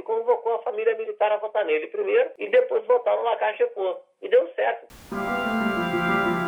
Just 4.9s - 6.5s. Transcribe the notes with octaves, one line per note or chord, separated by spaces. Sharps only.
G3 E4 G4 C5 F5
B3
A3
G3
F3
F3
G3
F3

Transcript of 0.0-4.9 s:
convocou a família militar a votar nele primeiro e depois votar no Lacache Pô. E deu certo,